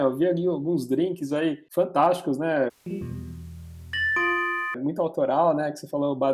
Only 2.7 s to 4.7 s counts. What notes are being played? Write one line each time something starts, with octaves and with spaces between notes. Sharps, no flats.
F3 G3
E2 B2
A6 A#6 F#7
F4 C6 D#6 D7